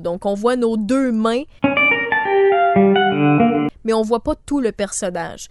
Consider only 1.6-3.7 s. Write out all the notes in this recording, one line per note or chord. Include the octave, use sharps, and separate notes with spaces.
C#4
D5
A#4
A5
G4
F5
G3
F#5
D3
A#3
D3